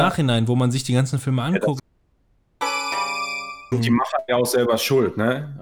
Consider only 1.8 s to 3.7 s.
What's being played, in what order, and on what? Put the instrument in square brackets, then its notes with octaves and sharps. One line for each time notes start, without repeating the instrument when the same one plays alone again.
[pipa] C#4 A4 B4 [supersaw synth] D6 D7 D#7
[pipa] C#3 G3